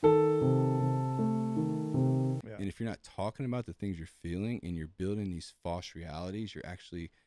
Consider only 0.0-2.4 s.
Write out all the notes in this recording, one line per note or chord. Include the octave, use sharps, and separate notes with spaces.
D#3 A4
C3
C3
A3
D#3
C3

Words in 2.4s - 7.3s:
Yeah. And if you're not talking about the things you're feeling and you're building these false realities, you're actually